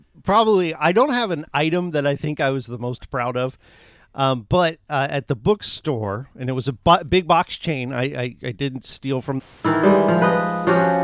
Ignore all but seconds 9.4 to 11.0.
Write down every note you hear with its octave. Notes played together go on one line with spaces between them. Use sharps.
D#3 E3 E4
G3 G#3
F3
B4 D#5
F3 C#4 F#4 G4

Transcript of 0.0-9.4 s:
probably I don't have an item that I think I was the most proud of, um, but uh, at the bookstore, and it was a bu- big box chain. I, I I didn't steal from